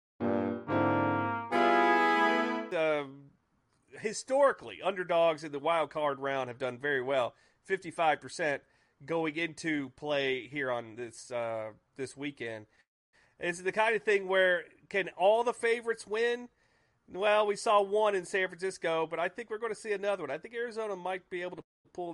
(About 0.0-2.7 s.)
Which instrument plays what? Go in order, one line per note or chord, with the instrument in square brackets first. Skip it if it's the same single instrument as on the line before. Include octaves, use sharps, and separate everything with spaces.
[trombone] G2 [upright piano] A#2
[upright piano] G#2 C4 E4 [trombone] D3 [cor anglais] A#3
[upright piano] G3 [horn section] B3 E4 [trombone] F4 [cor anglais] G#4
[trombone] A3